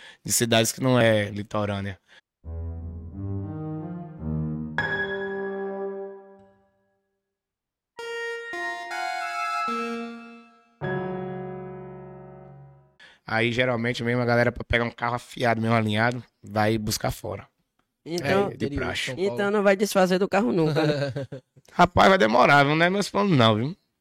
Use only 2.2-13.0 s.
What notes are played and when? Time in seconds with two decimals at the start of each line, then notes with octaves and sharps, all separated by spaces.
2.45 E2
2.77 F#1
3.11 G2
3.44 D#3
3.80 F3
4.19 D#2
4.78 G3 G#6
7.99 A#4 A#5
8.53 F4
8.91 F5 F#5 G#5
9.22 E6
9.68 A#3
10.81 C#2 F#3 G#6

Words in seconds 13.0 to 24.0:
Aí geralmente mesmo a galera pra pegar um carro afiado, mesmo alinhado, vai buscar fora. Então, É, de praxe. Então não vai desfazer do carro nunca. né? Rapaz, vai demorar, viu? Não é meus planos não, viu?